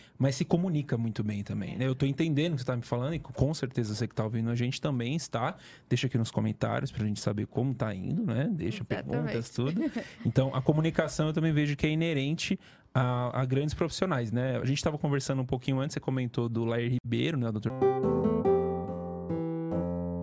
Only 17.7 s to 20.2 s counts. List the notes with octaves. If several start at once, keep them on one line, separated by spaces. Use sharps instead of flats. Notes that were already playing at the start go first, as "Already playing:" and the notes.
Already playing: C3
G4
E2 A3
A3
F2 G4
F2
E3
F2